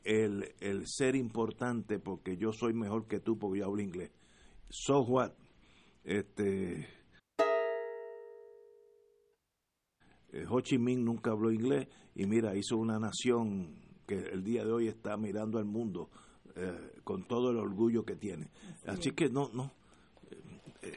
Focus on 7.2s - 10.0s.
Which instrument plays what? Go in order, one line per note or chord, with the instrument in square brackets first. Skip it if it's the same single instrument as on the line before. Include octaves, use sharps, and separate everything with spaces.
[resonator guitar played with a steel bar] G#4 A#4 E5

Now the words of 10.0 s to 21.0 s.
eh, Ho Chi Minh nunca habló inglés y mira, hizo una nación que el día de hoy está mirando al mundo eh, con todo el orgullo que tiene. Así que no, no, eh,